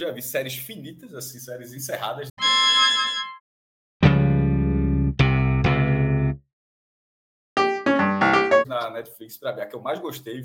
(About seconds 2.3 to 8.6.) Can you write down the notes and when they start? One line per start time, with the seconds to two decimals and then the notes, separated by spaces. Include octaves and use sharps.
2.40 C6 E6 G#6 A6
4.03 C#2 C#3 F3 G3
5.19 C2 C3
5.64 C#2 C3
7.57 G4
7.86 C#4
7.99 G2
8.21 C2
8.33 G4
8.51 C#5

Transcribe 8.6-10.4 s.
na Netflix, para mim, a que eu mais gostei